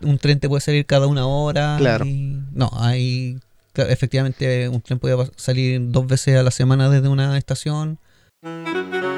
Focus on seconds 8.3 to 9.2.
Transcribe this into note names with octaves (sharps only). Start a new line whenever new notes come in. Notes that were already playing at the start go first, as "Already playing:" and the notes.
E3
E4
F#2 F#4
F#4
C#3 F#3